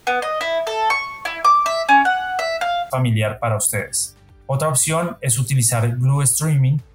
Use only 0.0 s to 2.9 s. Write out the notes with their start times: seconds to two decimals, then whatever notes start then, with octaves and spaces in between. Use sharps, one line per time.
0.07 B3
0.22 D#5
0.41 E4
0.67 A4
0.90 C#6
1.25 E4
1.44 D6
1.66 E5
1.89 C#4
2.05 F#5
2.39 E5
2.61 F5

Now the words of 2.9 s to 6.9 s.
familiar para ustedes. Otra opción es utilizar Glue Streaming,